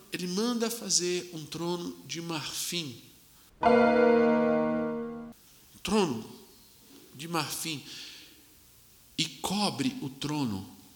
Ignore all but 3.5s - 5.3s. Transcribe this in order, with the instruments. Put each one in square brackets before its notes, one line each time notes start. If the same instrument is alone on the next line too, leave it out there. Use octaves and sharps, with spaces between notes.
[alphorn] D#3 [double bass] A#3 [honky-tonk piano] B4 F5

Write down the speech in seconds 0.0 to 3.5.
Ele manda fazer um trono de marfim.